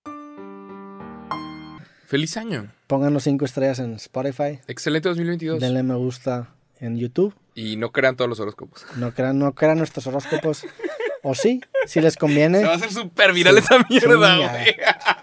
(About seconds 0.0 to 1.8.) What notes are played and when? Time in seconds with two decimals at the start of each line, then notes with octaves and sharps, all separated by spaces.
0.06 D4 D6
0.37 G3
0.69 G3
1.00 D#2
1.31 D#3 C6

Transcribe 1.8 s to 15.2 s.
¡Feliz año! Pónganos cinco estrellas en Spotify. Excelente 2022. Denle me gusta en YouTube. Y no crean todos los horóscopos. No crean, no crean nuestros horóscopos. o sí, si les conviene. Se va a hacer súper viral esa mierda, Sí, güey.